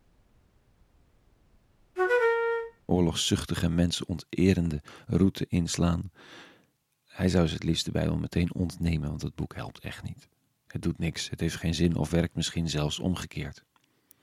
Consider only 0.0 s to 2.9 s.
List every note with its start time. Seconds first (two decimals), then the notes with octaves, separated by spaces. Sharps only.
1.97 F#4
2.08 B4
2.20 A#4